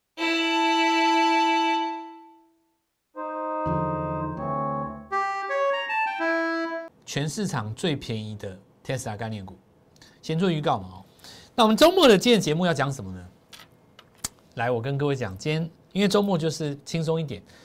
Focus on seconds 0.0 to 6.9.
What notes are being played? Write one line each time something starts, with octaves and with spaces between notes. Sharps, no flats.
E4 A5
D#4 C5
E2 D3 F3
D2 E3 C4 C#5
G4
C#5
A#5
A5
G5
E4